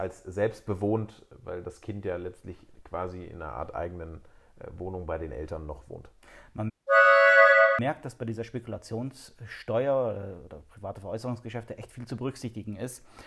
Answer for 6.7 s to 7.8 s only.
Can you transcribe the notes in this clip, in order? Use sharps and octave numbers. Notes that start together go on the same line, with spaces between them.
C#5 E5 D#6 F#6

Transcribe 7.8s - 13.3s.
merkt, dass bei dieser Spekulationssteuer äh, oder private Veräußerungsgeschäfte echt viel zu berücksichtigen ist.